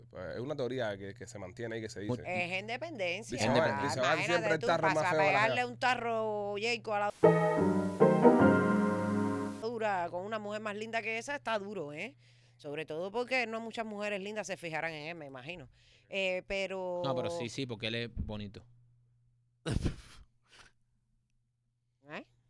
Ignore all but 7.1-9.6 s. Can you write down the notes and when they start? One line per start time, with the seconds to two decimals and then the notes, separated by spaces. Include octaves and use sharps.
7.23 E3 A4 D#5 G#5
7.57 G2 F#3
8.00 D#3 F#3 A3 C5
8.22 A#3 B3 D#4 E4 G4 A#4
8.40 G#2 C#3 F#3 C5 F6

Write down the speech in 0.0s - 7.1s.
Pues, es una teoría que, que se mantiene ahí, que se dice. Es independencia. Dice, Val- dice, Val, siempre el tarro más feo pegarle un tarro Jayco a la